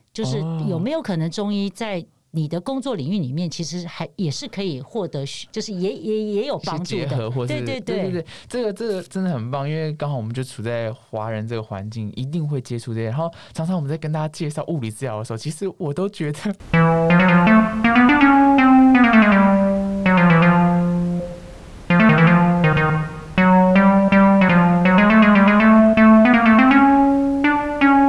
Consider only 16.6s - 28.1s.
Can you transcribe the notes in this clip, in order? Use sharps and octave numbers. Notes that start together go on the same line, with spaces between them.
E3
F3
F#3
F3
A3
A#3
B3
D4
C#4
C4
B3
A#3
A3
G#3
G3
F#3
F3
E3
F3
F3
A3
D#3
E3
F3
D#3
D#3
F#3
G3
G3
F#3
F3
F#3
G#3
A3
G#3
G3
G#3
A3
A3
B3
A#3
A3
C4
C#4
D4
C#4